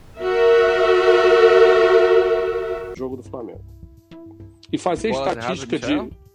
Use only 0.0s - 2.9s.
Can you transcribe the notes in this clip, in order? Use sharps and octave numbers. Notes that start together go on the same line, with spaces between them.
F#4 A#4 E5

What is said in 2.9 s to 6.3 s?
jogo do Flamengo. E fazer Bola estatística de,